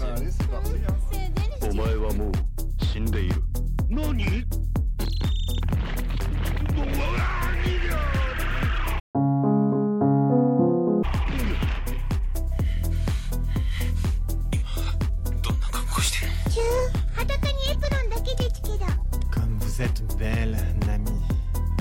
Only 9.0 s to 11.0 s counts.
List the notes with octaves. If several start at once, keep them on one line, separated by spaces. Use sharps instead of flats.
C#3
G#3
G#3
C#3
B3
F3
G#3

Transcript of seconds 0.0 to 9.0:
Eh ben, c'est parti.